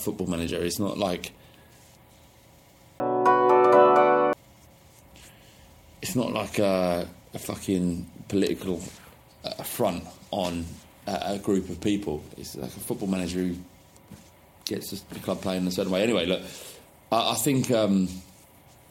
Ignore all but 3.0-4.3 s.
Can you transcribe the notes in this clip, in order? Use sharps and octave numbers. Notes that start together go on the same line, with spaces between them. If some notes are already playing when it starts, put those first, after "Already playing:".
Already playing: B2 D3 F#3 B3 B4 E5
F#4 B4
A4 D5
D5
D3 A3 B4 E5
D5 F#5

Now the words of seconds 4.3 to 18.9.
it's not like a, a fucking political uh, front on a, a group of people. It's like a football manager who gets the club playing in a certain way. Anyway, look, I, I think... Um,